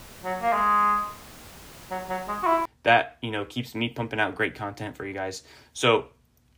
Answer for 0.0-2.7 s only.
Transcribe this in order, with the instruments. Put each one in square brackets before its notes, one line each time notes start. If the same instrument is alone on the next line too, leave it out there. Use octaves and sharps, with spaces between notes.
[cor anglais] F#3
A#3
G#3
F#3
F#3
G#3
F#4
E4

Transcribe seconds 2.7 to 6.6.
That, you know, keeps me pumping out great content for you guys. So,